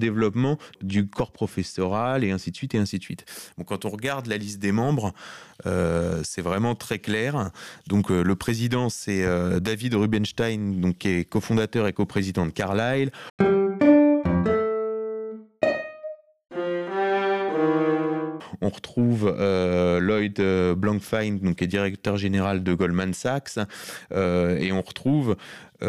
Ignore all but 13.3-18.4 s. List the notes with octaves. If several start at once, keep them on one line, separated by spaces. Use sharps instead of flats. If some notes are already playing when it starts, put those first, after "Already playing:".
G3
D4
F2
A3
D#5
F3
G3
D#3 E3